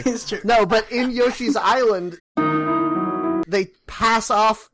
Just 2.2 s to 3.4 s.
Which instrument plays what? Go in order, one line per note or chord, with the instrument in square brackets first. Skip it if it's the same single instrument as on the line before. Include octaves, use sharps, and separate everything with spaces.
[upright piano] D#3 [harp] D#4
[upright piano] E4
F#3
E4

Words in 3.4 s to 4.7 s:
they pass off